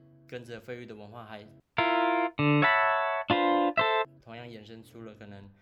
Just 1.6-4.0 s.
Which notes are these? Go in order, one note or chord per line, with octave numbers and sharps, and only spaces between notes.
E4 F4 A#4
D3
C#5 E5 F#5 A5 B5
D4 F4 B4 C5
A4 C5 E5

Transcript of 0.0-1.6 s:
跟着飞鱼的文化还